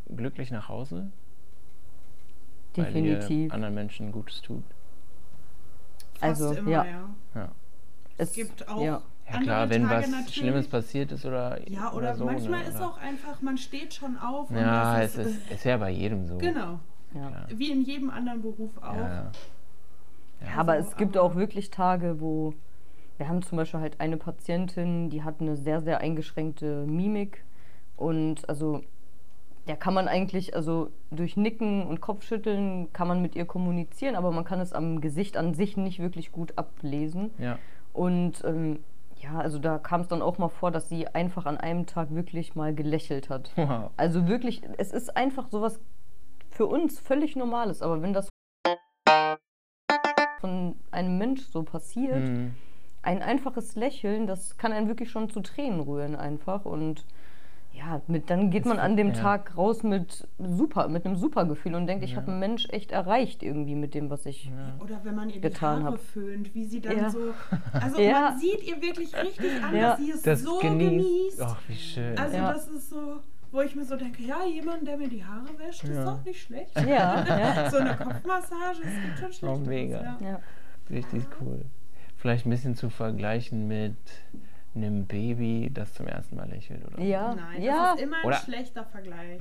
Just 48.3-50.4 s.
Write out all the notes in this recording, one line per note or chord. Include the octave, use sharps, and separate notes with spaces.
F3
D#3 D#4
D4
D4
D4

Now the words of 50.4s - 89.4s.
von einem Mensch so passiert, Mhm. Ein einfaches Lächeln, das kann einen wirklich schon zu Tränen rühren einfach und ja, mit, dann geht Das man an dem ja. Tag raus mit super, mit einem super Gefühl und denkt, ich Ja. habe einen Mensch echt erreicht irgendwie mit dem, was ich. Oder wenn man ihr die Getan Haare hab. föhnt, wie sie dann Ja. so. Also Ja. man sieht ihr wirklich richtig an, Ja. dass sie es Das so genießt. genießt. Ach, wie schön. Also Ja. das ist so, wo ich mir so denke, ja, jemand, der mir die Haare wäscht, ist doch nicht schlecht. Ja. So eine Kopfmassage, es gibt schon schlecht. Oh, mega. Ja. ja. Richtig cool. Vielleicht ein bisschen zu vergleichen mit einem Baby, das zum ersten Mal lächelt, oder? Ja, Nein, ja. das ist immer ein Oder- schlechter Vergleich.